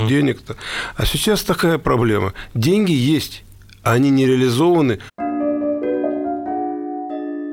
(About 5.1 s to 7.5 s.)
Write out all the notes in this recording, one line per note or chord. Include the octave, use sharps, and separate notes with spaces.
A#3 D4 F#4 F5
D5
D5
A#3 D4 F#4 B4
D#5
F5
D4 F4 G#4 D#5 F#5
D4 F4 G#4 D#5